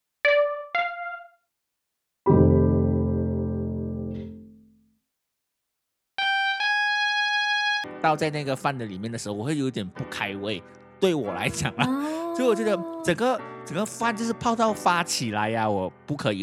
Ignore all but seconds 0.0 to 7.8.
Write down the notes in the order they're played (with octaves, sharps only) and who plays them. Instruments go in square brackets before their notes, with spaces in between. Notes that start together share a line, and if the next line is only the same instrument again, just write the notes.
[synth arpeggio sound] D5
F5
[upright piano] F1 D#3 C4 G4 B5
[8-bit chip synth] G5
G#5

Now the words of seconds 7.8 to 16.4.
倒在那个饭的里面的时候，我会有点不开胃。对我来讲啊，所以我觉得整个整个饭就是泡到发起来呀，我不可以。